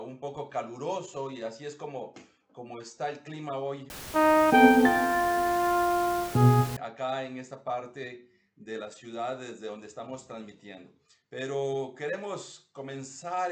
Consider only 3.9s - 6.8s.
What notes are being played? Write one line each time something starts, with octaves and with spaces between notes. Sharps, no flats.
D#4
B3 C4 A4 G5
F4 A6
B2 G#4